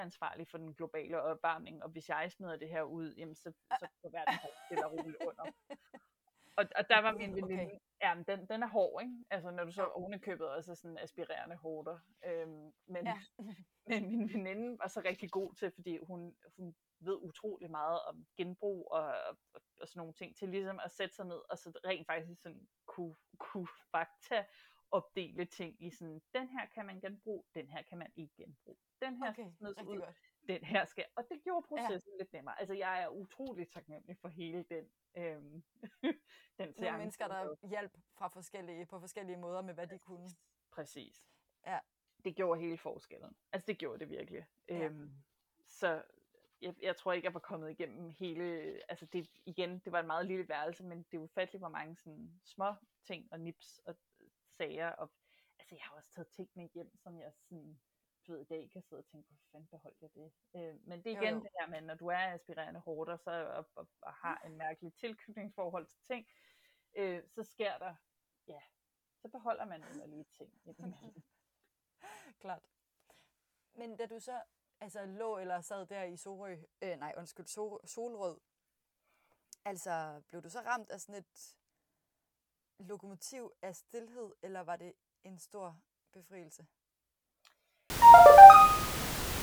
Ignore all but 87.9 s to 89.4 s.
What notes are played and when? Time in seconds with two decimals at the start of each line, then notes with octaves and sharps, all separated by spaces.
88.02 A#5
88.14 F5
88.26 D5
88.38 G5
88.50 D#6